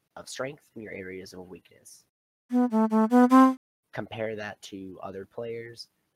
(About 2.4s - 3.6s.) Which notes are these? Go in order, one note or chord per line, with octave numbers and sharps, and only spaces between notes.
B3
A3
A3
B3
C4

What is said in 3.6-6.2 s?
Compare that to other players.